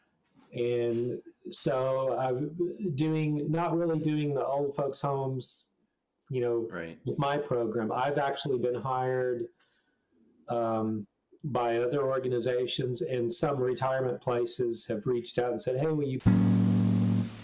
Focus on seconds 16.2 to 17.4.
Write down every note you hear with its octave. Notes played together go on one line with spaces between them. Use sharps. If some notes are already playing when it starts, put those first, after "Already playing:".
A2 F#3 A#3 C#4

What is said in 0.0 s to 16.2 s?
And so I'm doing, not really doing the old folks' homes, you know, Right. with my program. I've actually been hired um, by other organizations, and some retirement places have reached out and said, "Hey, will you